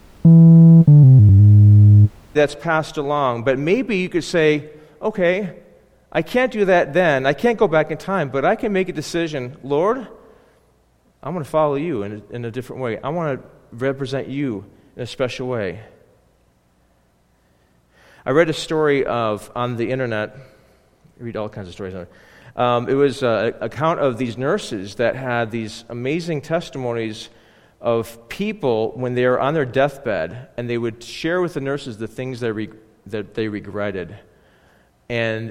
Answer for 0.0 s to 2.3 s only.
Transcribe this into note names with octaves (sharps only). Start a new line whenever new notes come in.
E3
D3
C3
G#2
G2
G#2